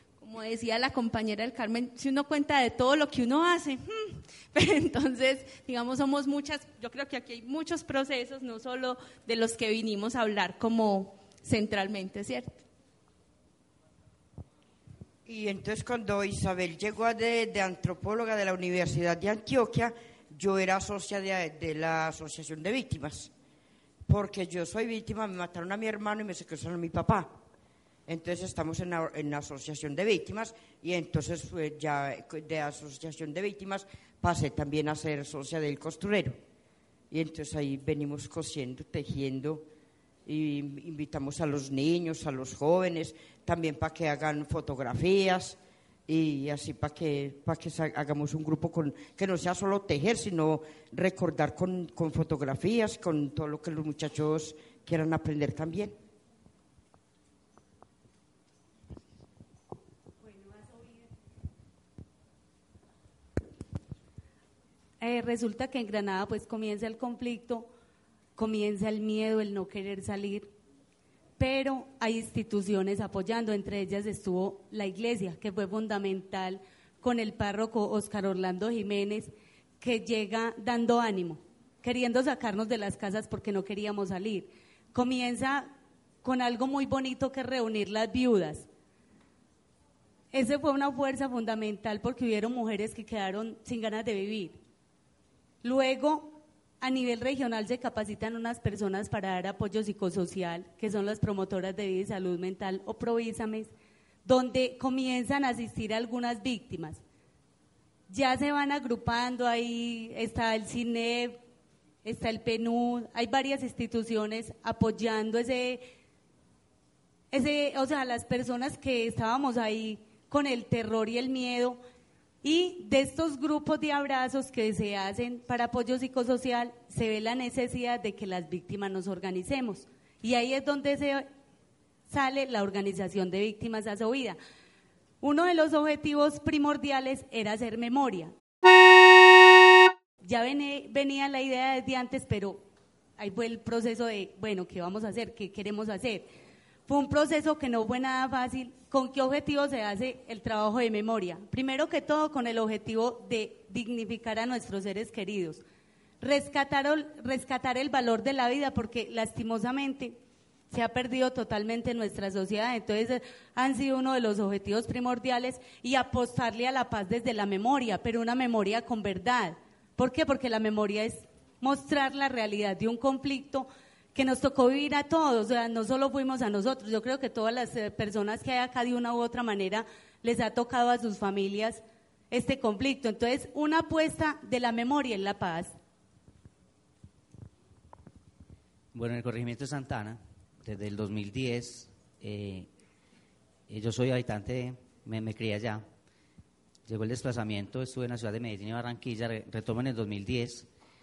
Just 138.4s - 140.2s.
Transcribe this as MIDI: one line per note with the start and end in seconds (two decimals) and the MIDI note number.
138.65 139.86 66
138.65 139.86 82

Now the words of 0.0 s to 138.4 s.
Como decía la compañera del Carmen, si uno cuenta de todo lo que uno hace, hmm, pero entonces, digamos, somos muchas, yo creo que aquí hay muchos procesos, no solo de los que vinimos a hablar como centralmente, ¿cierto? Y entonces cuando Isabel llegó de, de, antropóloga de la Universidad de Antioquia, yo era socia de la Asociación de Víctimas porque yo soy víctima, me mataron a mi hermano y me secuestraron a mi papá. Entonces estamos en la, asociación de víctimas y entonces ya de asociación de víctimas pasé también a ser socia del costurero. Y entonces ahí venimos cosiendo, tejiendo y invitamos a los niños, a los jóvenes, también para que hagan fotografías y así para que, para que hagamos un grupo con, que no sea solo tejer, sino recordar con, con fotografías, con todo lo que los muchachos quieran aprender también. Eh, resulta que en Granada pues comienza el conflicto, comienza el miedo, el no querer salir, pero hay instituciones apoyando, entre ellas estuvo la iglesia, que fue fundamental con el párroco Oscar Orlando Jiménez, que llega dando ánimo, queriendo sacarnos de las casas porque no queríamos salir. Comienza con algo muy bonito que reunir las viudas. Ese fue una fuerza fundamental porque hubieron mujeres que quedaron sin ganas de vivir. Luego a nivel regional se capacitan unas personas para dar apoyo psicosocial, que son las promotoras de vida y salud mental o provísames, donde comienzan a asistir a algunas víctimas. Ya se van agrupando, ahí está el CINEP, está el PNUD, hay varias instituciones apoyando ese, ese, o sea, las personas que estábamos ahí con el terror y el miedo, y de estos grupos de abrazos que se hacen para apoyo psicosocial, se ve la necesidad de que las víctimas nos organicemos. Y ahí es donde se sale la organización de víctimas a su vida. Uno de los objetivos primordiales era hacer memoria.